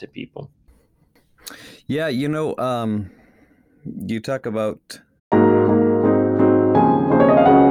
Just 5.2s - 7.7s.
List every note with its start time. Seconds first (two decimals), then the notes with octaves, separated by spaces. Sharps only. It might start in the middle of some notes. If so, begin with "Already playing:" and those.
5.32 G#2 F#3 A#3 A#5
5.68 G#2 F#3 A#3
6.03 G#2 F#3 C4 D#4
6.39 G#2 F#3 C4 D#4
6.74 D#2 C#3 F3 C4 G#5
7.10 D#2 C#3 F3 C4 C5
7.20 C#5
7.28 D#5
7.37 F5
7.46 C#2 C#3 F#3 C#4 F#5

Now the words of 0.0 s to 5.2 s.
to people. Yeah, you know, um, you talk about